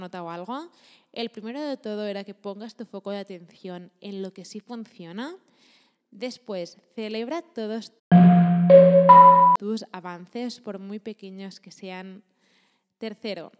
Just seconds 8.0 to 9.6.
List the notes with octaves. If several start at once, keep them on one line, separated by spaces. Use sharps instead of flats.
F3
C#5
B5